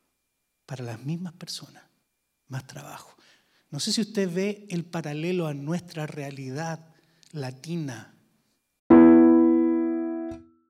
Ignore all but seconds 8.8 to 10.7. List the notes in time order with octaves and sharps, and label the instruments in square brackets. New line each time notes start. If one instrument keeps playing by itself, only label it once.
[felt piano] B3 E4